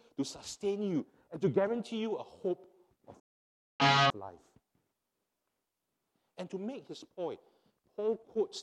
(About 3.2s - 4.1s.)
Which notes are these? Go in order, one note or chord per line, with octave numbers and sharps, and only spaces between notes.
C#3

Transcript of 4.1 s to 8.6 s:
life. And to make his point, Paul quotes